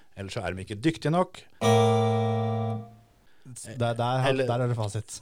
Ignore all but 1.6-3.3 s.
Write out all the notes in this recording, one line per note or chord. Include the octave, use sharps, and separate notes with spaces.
A2 A#3 D6